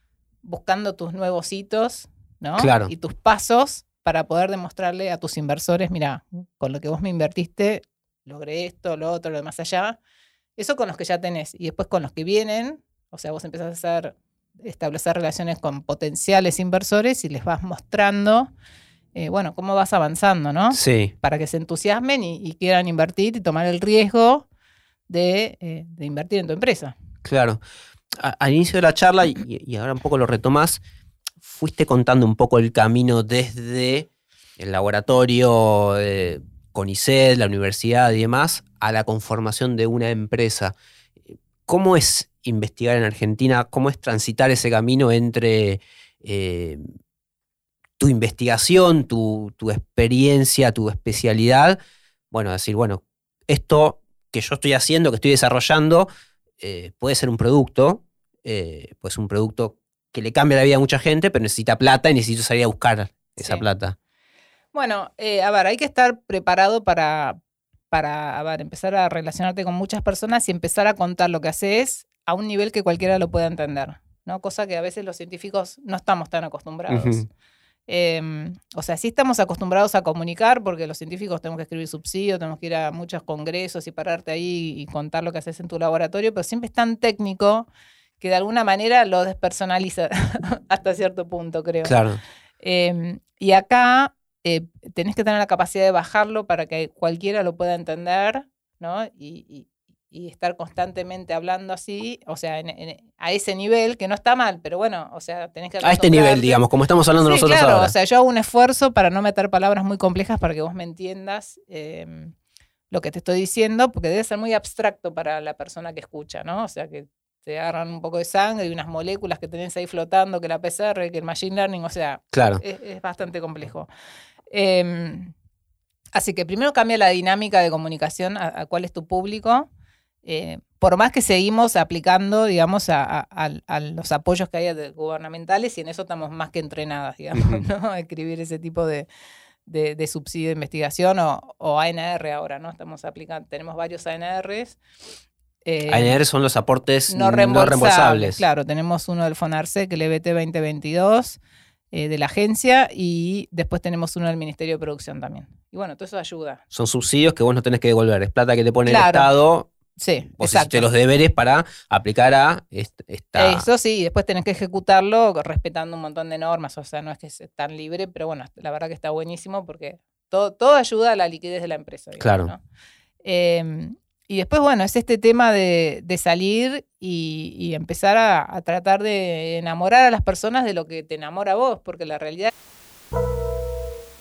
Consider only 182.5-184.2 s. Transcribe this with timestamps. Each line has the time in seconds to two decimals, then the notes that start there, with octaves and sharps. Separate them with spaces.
183.12 B1 A#4 B4 E5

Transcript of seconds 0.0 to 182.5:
buscando tus nuevos hitos, ¿no? Claro. Y tus pasos para poder demostrarle a tus inversores, mira, con lo que vos me invertiste, logré esto, lo otro, lo de más allá. Eso con los que ya tenés. Y después con los que vienen, o sea, vos empezás a hacer, establecer relaciones con potenciales inversores y les vas mostrando, eh, bueno, cómo vas avanzando, ¿no? Sí. Para que se entusiasmen y, y quieran invertir y tomar el riesgo de, eh, de invertir en tu empresa. Claro. al inicio de la charla, y, ahora un poco lo retomás, fuiste contando un poco el camino desde el laboratorio de CONICET, la universidad y demás, a la conformación de una empresa. ¿Cómo es investigar en Argentina? ¿Cómo es transitar ese camino entre eh, tu investigación, tu experiencia, tu especialidad? Bueno, decir, bueno, esto que yo estoy haciendo, que estoy desarrollando, eh, puede ser un producto, eh, pues un producto que le cambia la vida a mucha gente, pero necesita plata y necesito salir a buscar esa Sí. plata. Bueno, eh, a ver, hay que estar preparado para, para a ver, empezar a relacionarte con muchas personas y empezar a contar lo que haces a un nivel que cualquiera lo pueda entender, ¿no? Cosa que a veces los científicos no estamos tan acostumbrados. Ujú. Eh, o sea, sí estamos acostumbrados a comunicar porque los científicos tenemos que escribir subsidio, tenemos que ir a muchos congresos y pararte ahí y contar lo que haces en tu laboratorio, pero siempre es tan técnico que de alguna manera lo despersonaliza hasta cierto punto, creo. Claro. Eh, y acá eh, tenés que tener la capacidad de bajarlo para que cualquiera lo pueda entender, ¿no? Y, y- y estar constantemente hablando así, o sea, en- en- a ese nivel, que no está mal, pero bueno, o sea, tenés que A este nivel, digamos, como estamos hablando Sí, nosotros claro, ahora. o sea, yo hago un esfuerzo para no meter palabras muy complejas para que vos me entiendas eh, lo que te estoy diciendo, porque debe ser muy abstracto para la persona que escucha, ¿no? O sea, que te agarran un poco de sangre y unas moléculas que tenés ahí flotando, que la PCR, que el machine learning, o sea, claro. es, es bastante complejo. Eh, así que primero cambia la dinámica de comunicación a, a cuál es tu público. Eh, por más que seguimos aplicando, digamos, a, a- a- a los apoyos que hay de- gubernamentales y en eso estamos más que entrenadas, digamos. ¿no? A escribir ese tipo de, de- de subsidio de investigación o, o ANR ahora, ¿no? Estamos aplicando, tenemos varios ANRs. eh, ANR son los aportes no reembolsables. Claro, tenemos uno del FONARSEC, el EBT 2022, eh, de la agencia, y después tenemos uno del Ministerio de Producción también. Y bueno, todo eso ayuda. Son subsidios que vos no tenés que devolver. Es plata que te pone el. Estado. Sí, Vos exacto. hiciste los deberes para aplicar a est- esta. Eso sí, y después tenés que ejecutarlo respetando un montón de normas, o sea, no es que sea tan libre, pero bueno, la verdad que está buenísimo porque todo, todo ayuda a la liquidez de la empresa. digamos, Claro. ¿no? Eh, y después, bueno, es este tema de, de salir y, y empezar a, a tratar de enamorar a las personas de lo que te enamora a vos, porque la realidad